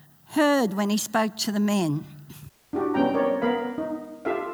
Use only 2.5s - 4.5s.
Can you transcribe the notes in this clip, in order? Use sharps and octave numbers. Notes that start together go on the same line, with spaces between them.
D4 E4 F#4 G4
G3 B3 C#4 G5 A#5
C4 A#4 C#5 D5
B3 A#4 F5 B5
D#4
F4 G4 A4 E5 F5